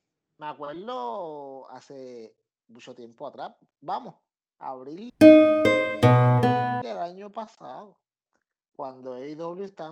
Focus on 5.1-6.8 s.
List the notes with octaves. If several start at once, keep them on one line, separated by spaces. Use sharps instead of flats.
D#4
C5
B2
B3